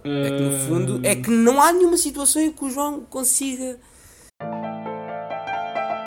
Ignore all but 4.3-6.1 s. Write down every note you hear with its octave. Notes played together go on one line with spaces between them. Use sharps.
A2 E3 A3 D5 F5
A5
E5 G5
A4 C5
D5 F5
E5 G5
G5
F5 A5
E5 G5
E5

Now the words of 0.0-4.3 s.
É que no Ah. fundo, é que não há nenhuma situação em que o João consiga.